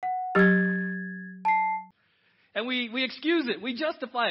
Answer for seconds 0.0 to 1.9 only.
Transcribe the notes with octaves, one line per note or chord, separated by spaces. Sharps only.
F#5
F#3 G4 G#6 A6
A5 C7